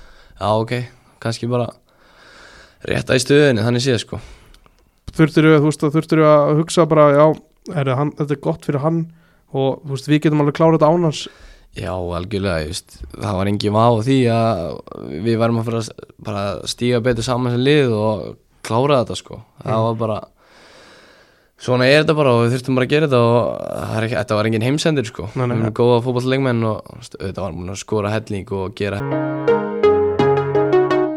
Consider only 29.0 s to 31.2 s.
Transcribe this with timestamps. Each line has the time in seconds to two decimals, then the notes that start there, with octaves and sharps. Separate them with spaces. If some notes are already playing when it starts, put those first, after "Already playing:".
Already playing: C#3 A#4
29.11 D#4
29.48 G#3 A#4
29.83 F#2 G#4
30.19 C#3 G#4
30.37 G#4
30.55 D#4 G#4
30.73 F#4
30.90 D#4 F#4